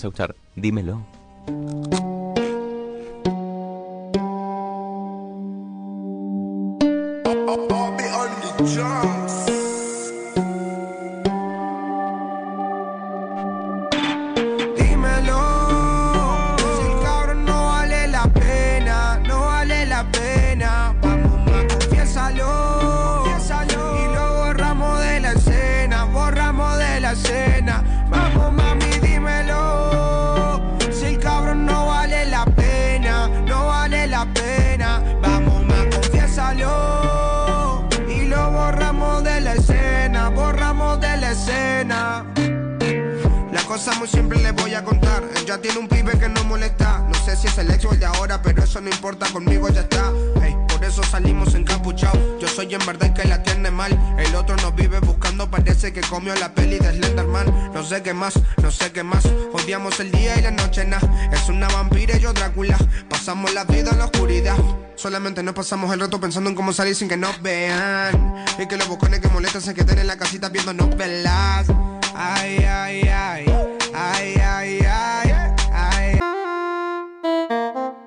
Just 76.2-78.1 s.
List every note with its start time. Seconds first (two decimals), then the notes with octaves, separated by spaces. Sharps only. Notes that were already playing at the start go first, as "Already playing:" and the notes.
76.21 F4
76.33 G4
76.45 F4
77.24 E4
77.50 A#3
77.75 C4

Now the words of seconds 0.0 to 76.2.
a escuchar. Dímelo. Dímelo, Simple les voy a contar. Él ya tiene un pibe que no molesta. No sé si es el ex o el de ahora, pero eso no importa, conmigo ya está. Ey, por eso salimos encapuchados. Yo soy en verdad el que la tiene mal. El otro nos vive buscando, parece que comió la peli de Slenderman. No sé qué más, no sé qué más. Odiamos el día y la noche, nah. Es una vampira y yo Drácula. Pasamos la vida en la oscuridad. Solamente nos pasamos el rato pensando en cómo salir sin que nos vean. Y que los bocones que molestan se queden en la casita viendo novelas. Ay, ay, ay, ay, ay, ay, ay,